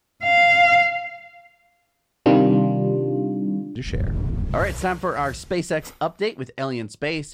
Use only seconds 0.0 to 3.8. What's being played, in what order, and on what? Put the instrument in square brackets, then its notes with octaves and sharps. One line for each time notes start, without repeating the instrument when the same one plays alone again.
[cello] F5
[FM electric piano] C3 D#3 G3 D4 F4